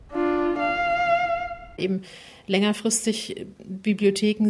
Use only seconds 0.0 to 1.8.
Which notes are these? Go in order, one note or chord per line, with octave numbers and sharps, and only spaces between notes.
D4 F4
F5